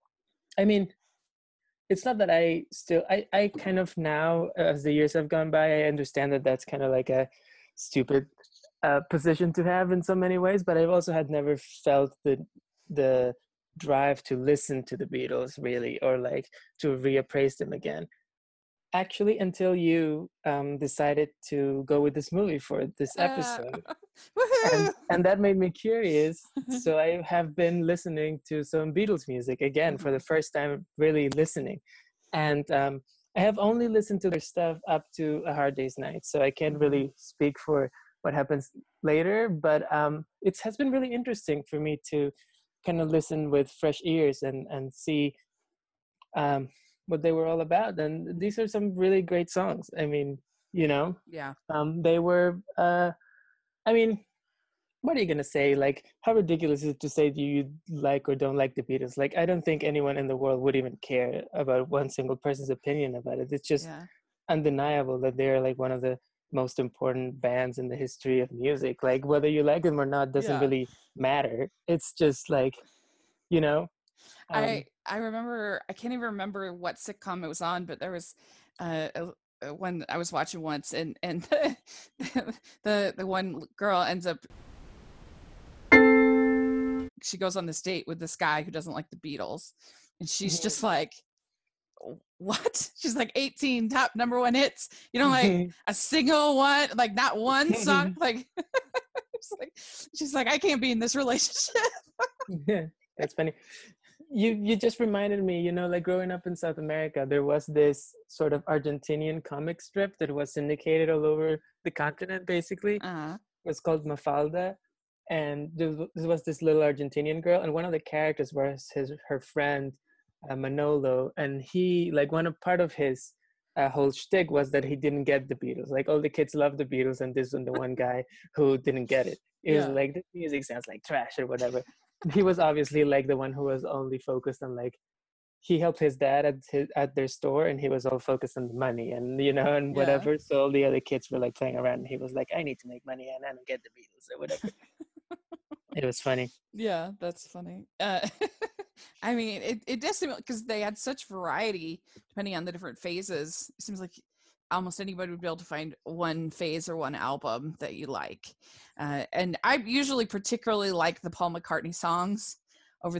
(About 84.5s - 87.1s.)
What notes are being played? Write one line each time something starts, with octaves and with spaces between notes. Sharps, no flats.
C4 A4 A6 C7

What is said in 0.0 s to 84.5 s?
I mean, it's not that I still, I, I kind of now, as the years have gone by, I understand that that's kind of like a stupid uh, position to have in so many ways, but I've also had never felt the the drive to listen to the Beatles really, or like to reappraise them again. Actually, until you um, decided to go with this movie for this Uh, episode, Woohoo! and, and that made me curious. so I have been listening to some Beatles music again for the first time, really listening, and um, I have only listened to their stuff up to A Hard Day's Night, so I can't really speak for what happens later. But um, it has been really interesting for me to kind of listen with fresh ears and and see um, what they were all about. And these are some really great songs. I mean, you know, yeah um, they were uh, i mean what are you gonna say? Like how ridiculous is it to say do you like or don't like the beatles? Like i don't think anyone in the world would even care about one single person's opinion about it. It's just yeah. undeniable that they're like one of the most important bands in the history of music. Like whether you like them or not doesn't Yeah. really matter. It's just like you know? Um, I I remember I can't even remember what sitcom it was on, but there was uh, a- a- one I was watching once, and and the, the the one girl ends up